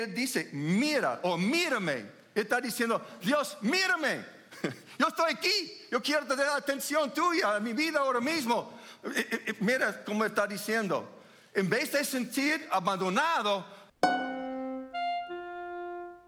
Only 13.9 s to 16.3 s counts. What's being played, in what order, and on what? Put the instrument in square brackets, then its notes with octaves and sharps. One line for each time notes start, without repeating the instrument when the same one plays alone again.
[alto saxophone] C4 [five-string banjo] F#5
[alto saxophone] F5
F4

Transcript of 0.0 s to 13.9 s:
él dice, mira o mírame. Está diciendo, Dios, mírame. Yo estoy aquí. Yo quiero tener atención tuya a mi vida ahora mismo. Mira cómo está diciendo. En vez de sentir abandonado,